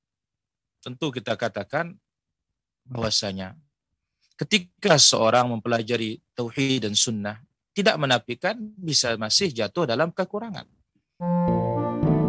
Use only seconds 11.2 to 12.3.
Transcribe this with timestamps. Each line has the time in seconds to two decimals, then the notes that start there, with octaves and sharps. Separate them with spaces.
11.21 F3
11.48 A#2
11.75 D4
12.03 D#3 F#3 A3 B3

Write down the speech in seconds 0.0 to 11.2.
tentu kita katakan bahwasanya ketika seorang mempelajari tauhid dan sunnah, tidak menafikan bisa masih jatuh dalam kekurangan.